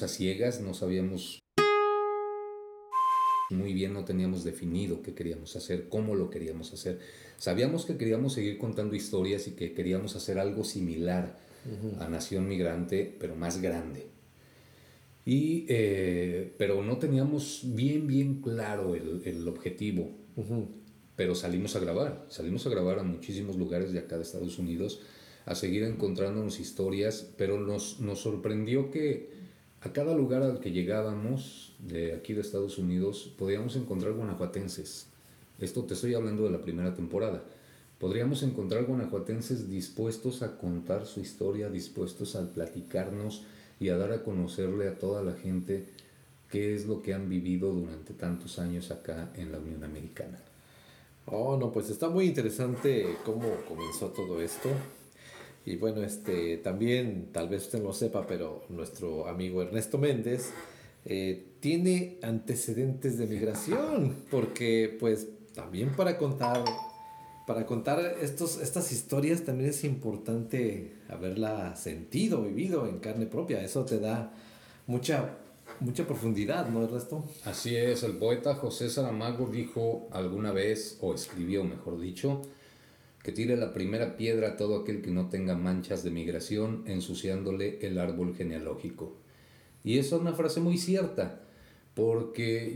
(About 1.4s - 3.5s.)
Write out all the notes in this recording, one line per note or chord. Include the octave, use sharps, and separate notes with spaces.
G#4
C6